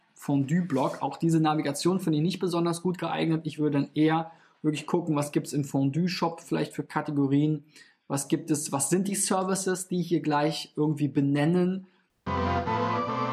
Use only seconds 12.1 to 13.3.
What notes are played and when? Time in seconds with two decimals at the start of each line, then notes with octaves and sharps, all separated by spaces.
12.26 F2 C3 G3 B3
12.46 F4
12.66 A2 F3 B3 A4
12.79 C5
12.93 D5
13.07 B2 A3 C4